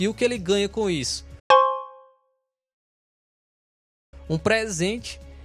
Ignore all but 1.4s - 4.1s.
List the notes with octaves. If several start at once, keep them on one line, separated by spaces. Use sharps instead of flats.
C5 G#5 C6 C#6